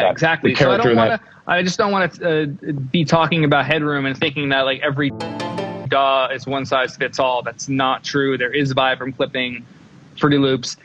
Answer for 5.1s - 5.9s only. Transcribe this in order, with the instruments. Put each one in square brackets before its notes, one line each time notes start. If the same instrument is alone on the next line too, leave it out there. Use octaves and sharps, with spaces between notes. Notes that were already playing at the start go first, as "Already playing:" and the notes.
Already playing: [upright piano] A2 F3 A3
[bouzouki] E3
[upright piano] D4
[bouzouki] F3
[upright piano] F3
[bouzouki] G3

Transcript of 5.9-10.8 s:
DAW is one size fits all. That's not true. There is vibe from clipping Fruity Loops.